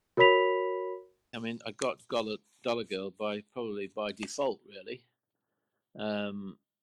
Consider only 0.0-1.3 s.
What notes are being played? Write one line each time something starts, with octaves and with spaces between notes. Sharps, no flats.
F#4 A#4 C#5 B5 B6 F7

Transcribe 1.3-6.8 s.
I mean, I got Dollar, Dollar Girl by probably by default, really, um,